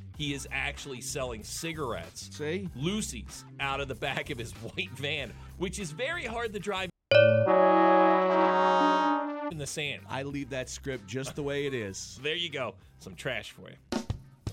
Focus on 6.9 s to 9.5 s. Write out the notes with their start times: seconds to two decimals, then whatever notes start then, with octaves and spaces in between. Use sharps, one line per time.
7.11 A2 C#5 D5
7.47 F#3 E4 D#5 G#5
8.30 G#3 C#4 D#4
8.81 D4